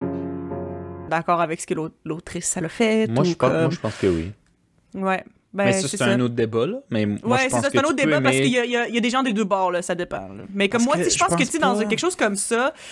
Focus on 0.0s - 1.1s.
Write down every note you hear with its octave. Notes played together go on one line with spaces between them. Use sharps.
F#2 C#3 F3
F#2 C#3 F3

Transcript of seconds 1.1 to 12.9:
d'accord avec ce que l'au- l'autrice, ça l'a fait? Moi, ou je pense, moi, je pense que oui. Ouais. Ben, mais ça, c'est un autre débat, là. Mais moi, ouais, je c'est ça, un autre débat parce qu'il y, a- y y des gens des deux bords, là, ça dépend. là. Mais comme Parce moi, je je pense que, tu dans quelque chose comme ça,